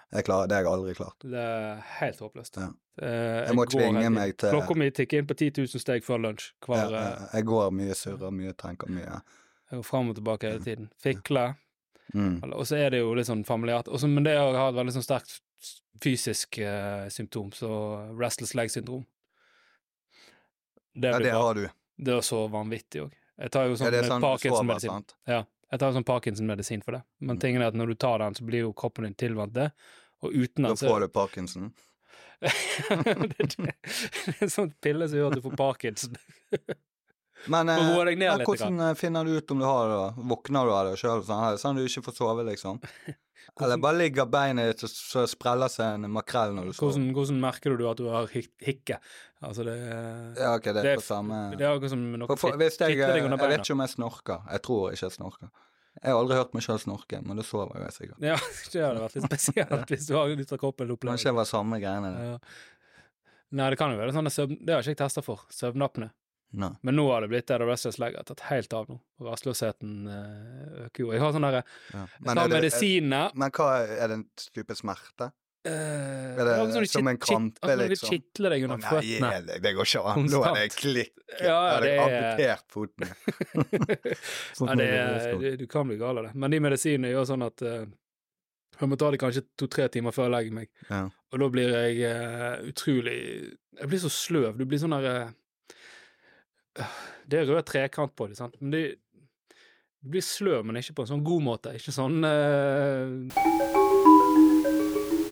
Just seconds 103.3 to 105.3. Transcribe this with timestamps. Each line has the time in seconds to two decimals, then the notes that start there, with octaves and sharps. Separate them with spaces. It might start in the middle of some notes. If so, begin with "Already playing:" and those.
103.37 G5
103.45 E4 G#5
103.60 C#5
103.74 G4 G#5
103.91 G4
104.05 D#4 B5
104.20 B4
104.36 D#4
104.49 D#4
104.65 C#5
104.79 G#4
104.95 G#4
105.11 E4